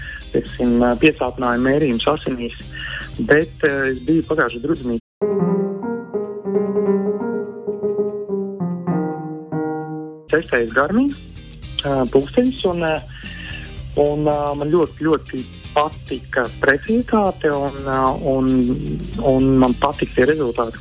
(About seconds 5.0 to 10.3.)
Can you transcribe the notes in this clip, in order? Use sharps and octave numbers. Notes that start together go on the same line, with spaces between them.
G#3
G3
F3
G3
A#3
G#3
G3
G#3
G3
G#3
G3
G#3
A#3
G#3
G#3
G#3
G#3
G3
F3
F3
D#3
D#3